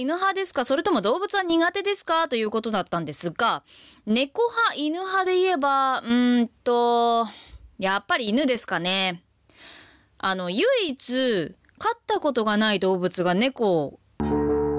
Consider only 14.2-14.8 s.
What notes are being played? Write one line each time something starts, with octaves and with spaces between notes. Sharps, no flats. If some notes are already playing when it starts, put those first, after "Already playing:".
Already playing: D2 A#5
D3
D3